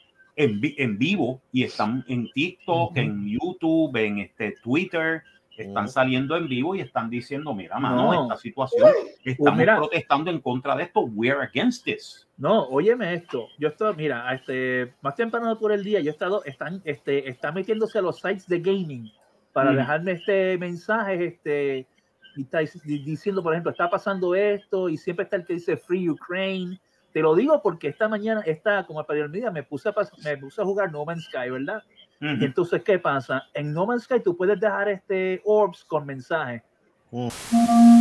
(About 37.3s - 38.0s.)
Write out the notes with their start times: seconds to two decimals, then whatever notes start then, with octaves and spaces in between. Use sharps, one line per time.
37.53 A#3
37.66 A#3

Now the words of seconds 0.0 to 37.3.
en, en vivo y están en TikTok, Ujú. en YouTube, en este Twitter, están saliendo en vivo y están diciendo, mira, mano, No. esta situación, estamos mira. protestando en contra de esto, we're against this. No, óyeme esto. Yo estoy, mira, este, más temprano por el día, yo he estado, están, este, están metiéndose a los sites de gaming para Mm. dejarme este mensaje, este, y está dic- diciendo, por ejemplo, está pasando esto, y siempre está el que dice Free Ukraine. Te lo digo porque esta mañana, esta, como para el día, me puse a me puse a jugar No Man's Sky, ¿verdad? Y Ujú. entonces, ¿qué pasa? En No Man's Sky tú puedes dejar este orbs con mensajes Ujú.